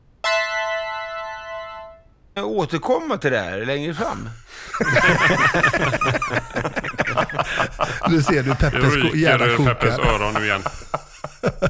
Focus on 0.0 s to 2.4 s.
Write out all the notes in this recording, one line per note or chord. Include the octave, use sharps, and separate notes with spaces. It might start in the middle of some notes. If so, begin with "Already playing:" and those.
E5 A5 C6 F#6 B6